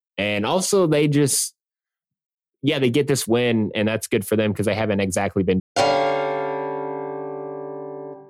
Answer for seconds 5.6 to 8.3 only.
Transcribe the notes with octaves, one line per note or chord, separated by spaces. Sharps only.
D3 G3 C#4 F5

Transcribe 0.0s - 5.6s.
And also they just yeah, they get this win and that's good for them because they haven't exactly been